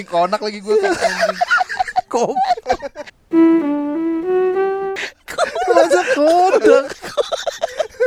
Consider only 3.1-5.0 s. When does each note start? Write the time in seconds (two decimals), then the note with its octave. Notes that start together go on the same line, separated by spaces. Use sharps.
3.33 E4
3.64 D4
3.95 E4
4.26 F#4
4.57 G4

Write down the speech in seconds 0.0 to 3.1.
konak lagi gua kan anjing. Kok